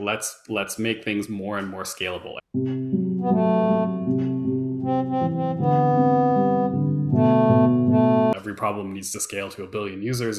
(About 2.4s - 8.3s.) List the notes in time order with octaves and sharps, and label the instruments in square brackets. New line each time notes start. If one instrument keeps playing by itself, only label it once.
[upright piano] C3
F#3
[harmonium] B3
[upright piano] F#3 [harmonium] A3
[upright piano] F#3
C3
C3
[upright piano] C3 [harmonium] C4
[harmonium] C4
[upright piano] E3
[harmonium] C4
[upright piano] D3 [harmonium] B3
[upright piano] C4
G3
D3
[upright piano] B2 [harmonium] A3
[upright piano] B2
[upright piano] B2 [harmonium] A3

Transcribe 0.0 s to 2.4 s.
let's let's make things more and more scalable.